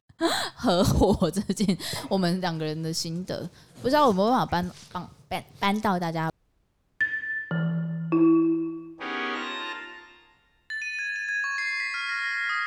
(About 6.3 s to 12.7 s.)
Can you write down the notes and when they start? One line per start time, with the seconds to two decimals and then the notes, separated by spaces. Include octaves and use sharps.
7.01 A6
7.51 E3
8.12 E4
9.00 B3 C#4 D#4 G4 G#4 A#4
9.34 F4 A5 A#5 A#6
10.70 A6
10.82 D#7
10.99 G#6
11.16 D#7
11.29 G#6
11.44 C#6
11.58 C7
11.80 B6
11.94 F6
12.09 A#6
12.23 A#6
12.49 D#6